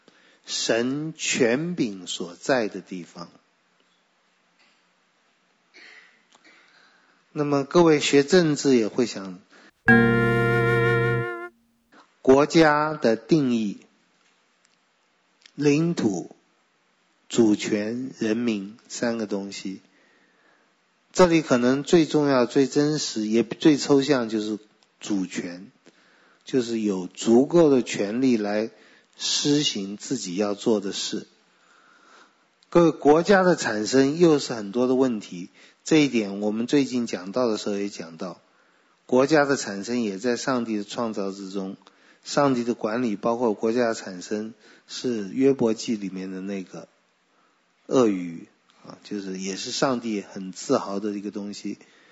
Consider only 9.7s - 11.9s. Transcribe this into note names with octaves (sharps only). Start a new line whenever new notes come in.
B2 G3 A#3 F4 A#4